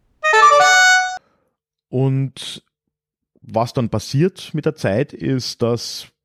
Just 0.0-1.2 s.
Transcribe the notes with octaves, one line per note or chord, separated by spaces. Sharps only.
D#5
A4
D6
D5
F#5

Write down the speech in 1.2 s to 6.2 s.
Und was dann passiert mit der Zeit ist, dass